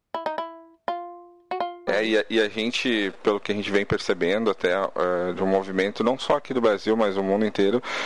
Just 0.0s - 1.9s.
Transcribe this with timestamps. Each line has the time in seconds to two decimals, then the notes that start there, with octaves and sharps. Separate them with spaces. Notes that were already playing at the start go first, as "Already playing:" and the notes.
0.14 E4
0.26 D#4
0.38 E4
0.88 F4
1.51 F#4
1.60 F4